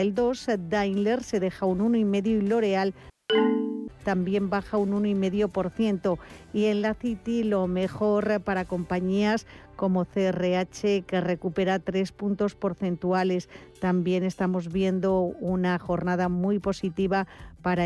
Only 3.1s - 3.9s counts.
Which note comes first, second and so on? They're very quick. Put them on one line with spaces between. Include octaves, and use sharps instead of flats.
A4 A3 D4 B3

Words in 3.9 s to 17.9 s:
también baja un 1,5%. Y en la City lo mejor para compañías como CRH que recupera tres puntos porcentuales. También estamos viendo una jornada muy positiva para